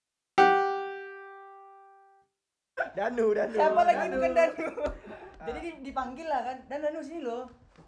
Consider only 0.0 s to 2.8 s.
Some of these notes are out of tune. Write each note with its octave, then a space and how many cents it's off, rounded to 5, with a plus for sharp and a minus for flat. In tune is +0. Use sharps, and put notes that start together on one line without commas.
G4 +0 F#5 +0